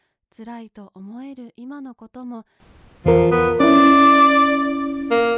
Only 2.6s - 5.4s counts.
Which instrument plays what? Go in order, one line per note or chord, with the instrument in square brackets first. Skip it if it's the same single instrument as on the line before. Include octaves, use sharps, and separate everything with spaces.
[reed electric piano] E2 A#4 [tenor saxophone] F3
[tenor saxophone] B3
[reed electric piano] C#4 E4 [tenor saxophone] D5
[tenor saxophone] A#3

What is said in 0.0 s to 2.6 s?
辛いと思える今のことも